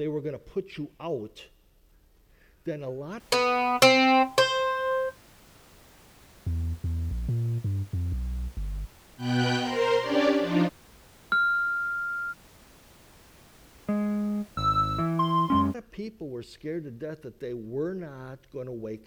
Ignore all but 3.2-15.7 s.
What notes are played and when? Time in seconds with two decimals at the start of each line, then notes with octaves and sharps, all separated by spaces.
3.32 B3
3.82 C4
4.38 C5
6.47 E2
6.84 E2
7.11 A#1
7.28 A#2
7.64 G2
7.93 F2
8.12 B1
8.57 G1
9.17 B2 B3 G5 F#6 G6
9.60 A#4 C5 A#5 C6
10.00 C#4 D4 G4 C#5 D5
10.39 F3 D4 D#4 F4
11.32 F6
13.89 G#3
14.57 G#1 E6
14.98 E3
15.19 C6
15.50 F#2 G#3 C#4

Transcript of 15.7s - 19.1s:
of people were scared to death that they were not going to wake